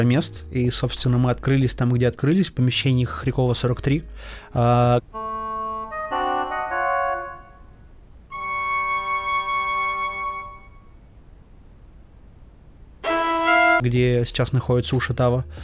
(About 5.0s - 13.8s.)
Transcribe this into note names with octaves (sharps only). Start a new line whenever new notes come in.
A3
D#5
C4 D4 F#4 D5
D#5 F#5
F4 C#5 F#5
G3 C#6
E4 E5
F5